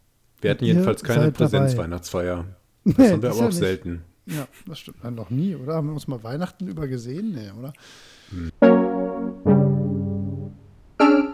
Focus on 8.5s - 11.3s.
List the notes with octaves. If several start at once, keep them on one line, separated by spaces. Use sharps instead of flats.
F#3 A#3 C#4 A#4 C#5
G2 C#3 G3
C#4 D4 G#4 E6 F6 D7